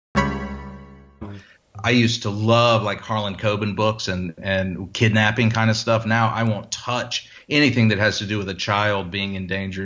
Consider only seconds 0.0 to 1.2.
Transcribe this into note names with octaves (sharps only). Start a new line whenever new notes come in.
C#2 G3 C#5 B5 C#7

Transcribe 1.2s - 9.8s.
Mm-hmm. I used to love like Harlan Coben books and and kidnapping kind of stuff. Now I won't touch anything that has to do with a child being in danger